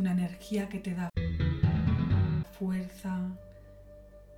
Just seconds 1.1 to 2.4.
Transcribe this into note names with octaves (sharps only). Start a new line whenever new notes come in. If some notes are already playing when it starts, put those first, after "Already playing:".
E2 E3
C#3 E3
E2 D#3 F#3
E3 G#3
B2 F#3 A3
E3 G#3
F#2 D#3 F#3